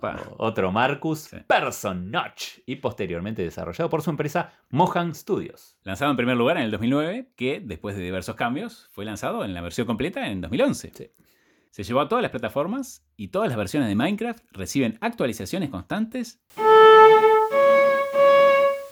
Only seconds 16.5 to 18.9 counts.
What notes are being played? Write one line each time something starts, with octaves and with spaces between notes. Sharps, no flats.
A4
C#5
C#5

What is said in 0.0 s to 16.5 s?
otro Marcus Persson Notch, y posteriormente desarrollado por su empresa Mohan Studios. Lanzado en primer lugar en el 2009, que después de diversos cambios fue lanzado en la versión completa en 2011. Se llevó a todas las plataformas y todas las versiones de Minecraft reciben actualizaciones constantes